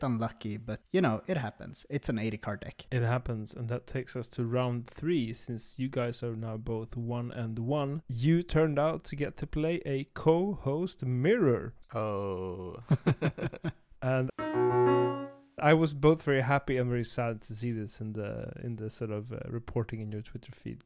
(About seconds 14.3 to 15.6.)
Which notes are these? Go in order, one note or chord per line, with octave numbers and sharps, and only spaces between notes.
D#4
B2
B2
C#4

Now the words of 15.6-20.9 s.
I was both very happy and very sad to see this in the in the sort of uh, reporting in your Twitter feed,